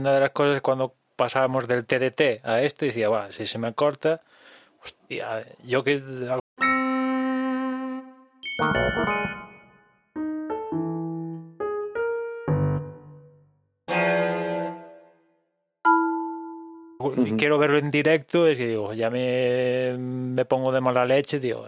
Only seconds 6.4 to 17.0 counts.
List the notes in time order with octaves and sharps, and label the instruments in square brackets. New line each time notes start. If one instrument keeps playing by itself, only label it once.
[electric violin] C4 [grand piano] E6 A#6 C#7
[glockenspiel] C#7 G7
[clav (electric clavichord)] D#3 A3 A#3 [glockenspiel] F6 F#6
[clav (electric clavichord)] B1 A#2 E5 [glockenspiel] A6 C#7 F#7
[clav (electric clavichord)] G#3 A#3 E4
[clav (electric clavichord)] G#3 D5 [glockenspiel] C#7 D#7
[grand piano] D#4
A4
E3
G#4
A#4
G1
[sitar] E2 F3
[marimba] E4 A5 B5 F6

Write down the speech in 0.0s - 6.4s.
una de las cosas cuando pasábamos del TDT a esto, decía, va, si se me corta, hostia, yo que